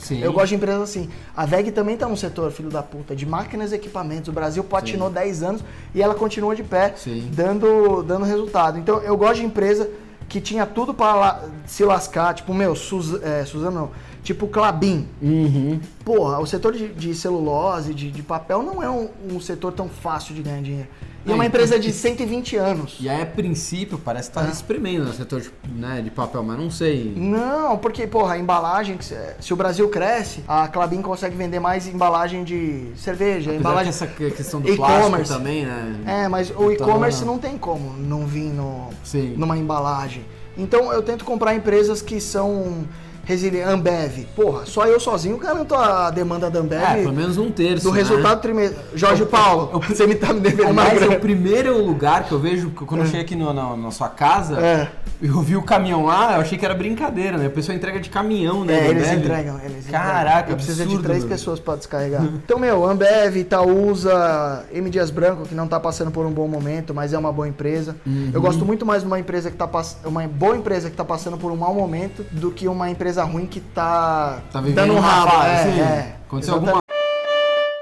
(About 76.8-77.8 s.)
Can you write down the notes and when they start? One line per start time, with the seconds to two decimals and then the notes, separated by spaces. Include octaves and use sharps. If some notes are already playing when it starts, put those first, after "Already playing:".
76.90 D5
77.26 D5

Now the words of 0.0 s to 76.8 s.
Sim. Eu gosto de empresas assim. A VEG também tá num setor filho da puta, de máquinas e equipamentos. O Brasil patinou 10 anos e ela continua de pé, Sim. dando, dando resultado. Então eu gosto de empresa que tinha tudo para se lascar, tipo, meu, Suz, é, Suzano não, tipo Clabin. Uhum. Porra, o setor de, de celulose, de, de papel, não é um, um setor tão fácil de ganhar dinheiro. E é uma É, empresa de 120 anos. E aí, a princípio, parece que tá Ah. espremendo no setor de, né, de papel, mas não sei. Não, porque, porra, a embalagem, se- o Brasil cresce, a Clabin consegue vender mais embalagem de cerveja, Apesar embalagem... que essa que- questão do E-commerce. plástico também, né? É, mas o Então, e-commerce não tem como não vir no, Sim. numa embalagem. Então eu tento comprar empresas que são Resiliência, Ambev. Porra, só eu sozinho garanto a demanda da Ambev. É, pelo menos um terço. do né? resultado trimestre. Jorge Eu- Paulo, eu- você me tá me devendo uma Aliás, é o primeiro lugar que eu vejo, que quando eu cheguei aqui no- na, na sua casa, É. eu vi o caminhão lá, eu achei que era brincadeira, né? A pessoa entrega de caminhão, né? É, eles Ambev. entregam, eles Caraca, entregam. Eu preciso de três pessoas pra descarregar. então, meu, Ambev, Itaúsa, M Dias Branco, que não tá passando por um bom momento, mas é uma boa empresa. Uhum. Eu gosto muito mais de uma empresa que tá pass... uma boa empresa que tá passando por um mau momento do que uma empresa ruim que tá, Tá vivendo dando um rabo. fase, é, assim. é, Aconteceu exatamente.